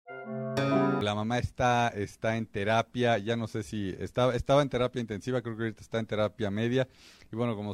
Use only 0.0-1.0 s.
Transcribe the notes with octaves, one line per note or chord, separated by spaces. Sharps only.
C3 B4 F5
C3 A3
C#3
G3 B3 C#4 E4